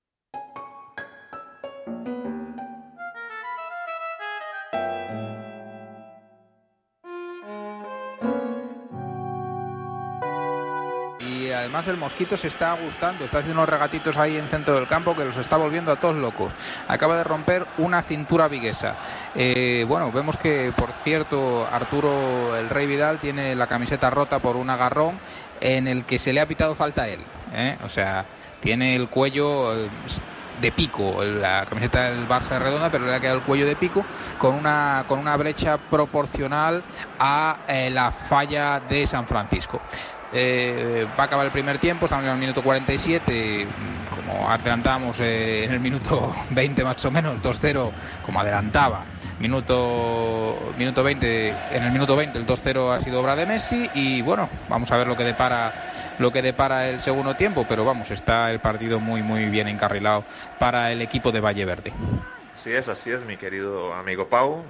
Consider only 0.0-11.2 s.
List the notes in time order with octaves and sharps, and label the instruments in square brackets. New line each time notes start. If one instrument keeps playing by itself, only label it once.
[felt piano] G#5
C#6
G#6
E6
C#5
A#1
B3
D#2
G5
[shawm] F5
A#4
A4
B5
E5
F5
E5
E5
G#4
D#5
G5
[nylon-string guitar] F#2 B3 F4 [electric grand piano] E5 G5
[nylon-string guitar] A2 F#3 G#3
[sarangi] F4
G#3
C5
[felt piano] A#3 B3 C#4 [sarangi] C#5
[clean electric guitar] E2 G#2 C3 [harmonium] F#4 G5
[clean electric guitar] D3 D#5 [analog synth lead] B4